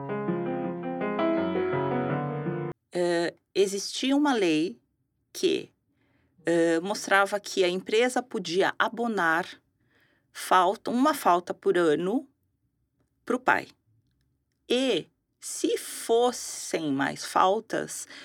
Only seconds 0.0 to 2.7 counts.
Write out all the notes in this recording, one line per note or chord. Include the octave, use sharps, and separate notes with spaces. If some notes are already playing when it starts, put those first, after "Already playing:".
Already playing: C#3
G#3
F3
C4
F3
C4
G#3
E4
F#2
F#3
C#3
B3
D3
A#3
F3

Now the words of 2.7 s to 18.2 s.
uh, existia uma lei que uh, mostrava que a empresa podia abonar falta, uma falta por ano para o pai. E se fossem mais faltas,